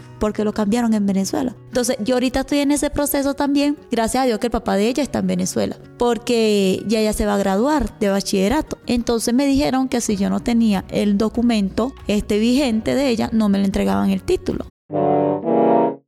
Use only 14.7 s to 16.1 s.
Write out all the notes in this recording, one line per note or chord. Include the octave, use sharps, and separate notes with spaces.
G2 D3 F#3
C#3 E3 G3 A#3